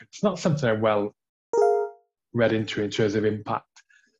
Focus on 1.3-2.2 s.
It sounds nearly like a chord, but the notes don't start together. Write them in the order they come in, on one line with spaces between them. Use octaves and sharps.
A#4 G#4 F5